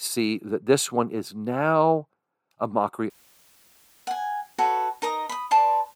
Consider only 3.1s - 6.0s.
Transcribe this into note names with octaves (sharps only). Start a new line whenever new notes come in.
F#5 G#5
F#4 A4 B4 C#5
D#4 A#4 A#5 D#6
B5 D#6
B4 D5 A5 C6